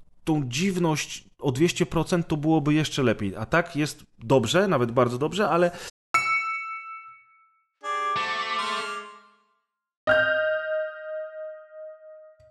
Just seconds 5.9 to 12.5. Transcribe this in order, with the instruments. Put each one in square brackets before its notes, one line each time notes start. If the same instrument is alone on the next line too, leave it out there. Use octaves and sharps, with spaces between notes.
[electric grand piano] E6 C#7
[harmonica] D4 G4 G#4 [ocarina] D6
[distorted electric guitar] A3 [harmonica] F#4 C5
[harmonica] G#3 C6 F6
[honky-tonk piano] D#5 F6 G6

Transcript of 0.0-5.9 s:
tą dziwność o 200%, to byłoby jeszcze lepiej. A tak jest dobrze, nawet bardzo dobrze, ale,